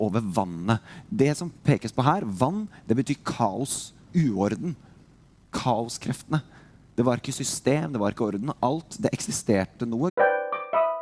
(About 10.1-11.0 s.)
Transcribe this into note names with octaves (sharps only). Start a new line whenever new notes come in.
B4 C5 D5 G5
D6
E5 B5 D#6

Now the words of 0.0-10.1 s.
over vannet. Det som pekes på her, vann, det betyr kaos, uorden. Kaoskreftene. Det var ikke system, det var ikke orden. Alt, Det eksisterte noe.